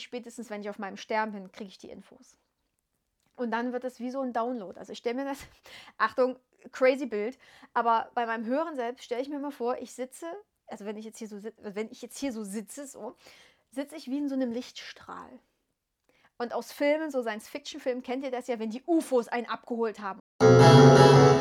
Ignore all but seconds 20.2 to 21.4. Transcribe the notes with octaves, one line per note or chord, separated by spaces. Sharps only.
F2 B2
C#3 E3
F2 C3
C#3 E3
E2